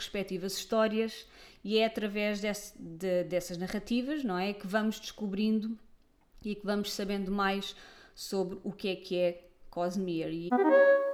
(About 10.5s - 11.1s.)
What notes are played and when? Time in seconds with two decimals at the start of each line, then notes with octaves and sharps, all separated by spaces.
10.52 B3
10.58 G4
10.64 D#4
10.70 C#5